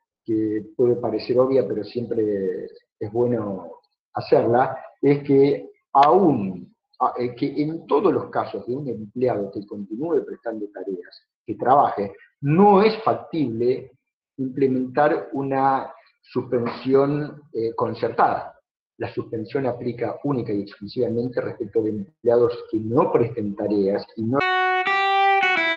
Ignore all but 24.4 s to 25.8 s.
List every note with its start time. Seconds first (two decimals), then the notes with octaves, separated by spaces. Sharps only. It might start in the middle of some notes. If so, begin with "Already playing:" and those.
Already playing: F#4
24.87 G4
25.43 F#4
25.57 E4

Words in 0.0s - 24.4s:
que puede parecer obvia, pero siempre es bueno hacerla, es que aún eh, que en todos los casos de un empleado que continúe prestando tareas, que trabaje, no es factible implementar una suspensión eh, concertada. La suspensión aplica única y exclusivamente respecto de empleados que no presten tareas y no